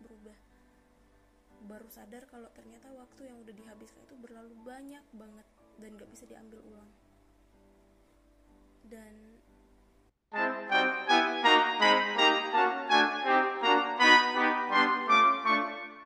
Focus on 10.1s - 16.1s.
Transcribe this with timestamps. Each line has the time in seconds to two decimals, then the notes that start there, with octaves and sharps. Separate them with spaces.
10.34 G#3 C4 E4 A5
10.71 G3 C4 D#4 F#4 G5
11.07 B3 E4 G4 G#5
11.43 A#3 D#4 F#4 A#5
11.80 G#3 C4 D#4 B5
12.16 A#3 D#4 G4 A#5
12.52 A#3 C#4 F#4 A5
12.89 A3 D4 F#4 G#5
13.26 C4 D#4 G4
13.62 A#3 D4 F#4 A#5
13.99 B3 D#4 F#4 B5
14.35 B3 D#4 G4
14.71 G3 B3 D4 G4 C6
15.07 A3 C#4 F4 D6
15.44 A3 D4 F4 C#6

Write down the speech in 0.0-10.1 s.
berubah. Baru sadar kalau ternyata waktu yang udah dihabiskan itu berlalu banyak banget dan gak bisa diambil ulang. Dan